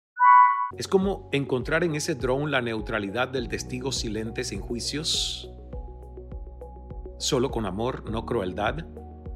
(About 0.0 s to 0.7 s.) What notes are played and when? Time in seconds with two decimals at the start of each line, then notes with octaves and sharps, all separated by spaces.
0.17 F#6
0.20 B5
0.22 C#6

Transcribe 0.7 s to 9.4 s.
Es como encontrar en ese drone la neutralidad del testigo silente sin juicios, solo con amor, no crueldad,